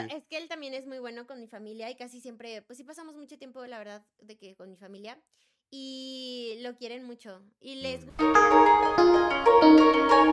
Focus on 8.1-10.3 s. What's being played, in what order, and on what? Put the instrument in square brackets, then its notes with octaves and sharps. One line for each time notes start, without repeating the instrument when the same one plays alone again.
[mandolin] D#4 A#4 C#5
[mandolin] A#3 [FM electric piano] G#4
[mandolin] D#4 A#4 C#5
G#4
D#5 G#5
[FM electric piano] F4 [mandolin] G#4
[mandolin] D#5 G#5
C#4
A#4 C#5
[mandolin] C#4 [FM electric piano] D#4
[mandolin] A#4 C#5
C#4
A#4 C#5 G#5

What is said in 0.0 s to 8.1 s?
Es que él también es muy bueno con mi familia y casi siempre, pues sí pasamos mucho tiempo, la verdad, de que con mi familia. Y lo quieren mucho. Y les Mm.